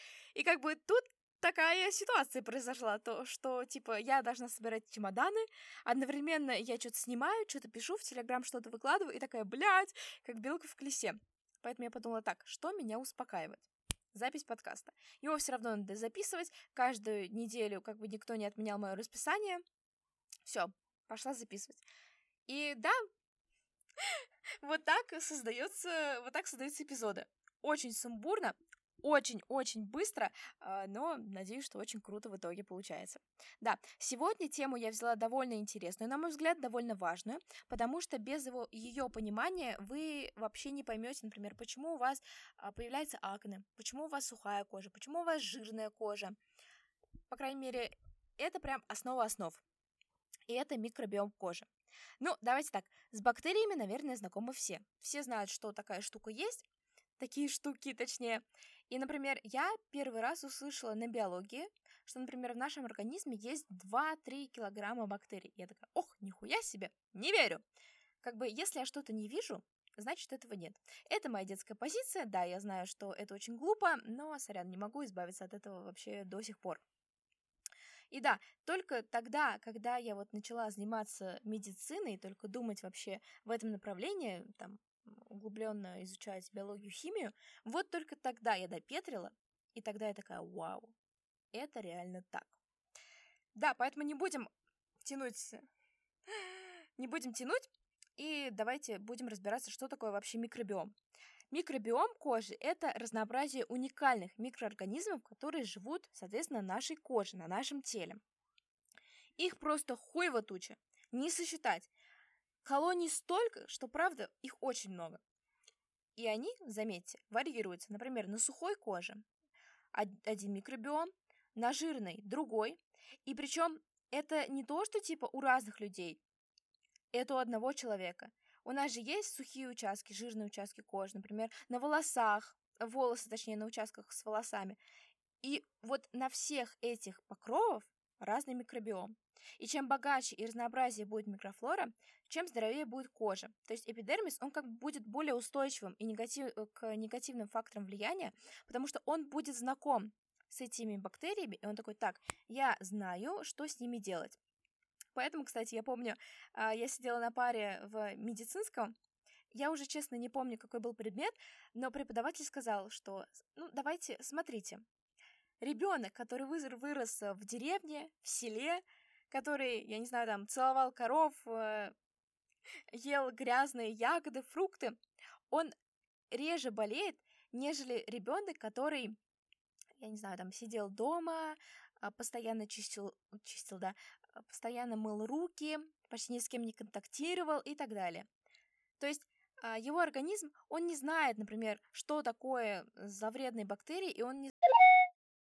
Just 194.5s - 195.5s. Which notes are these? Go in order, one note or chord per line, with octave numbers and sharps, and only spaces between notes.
F5
C5
A#5
F#5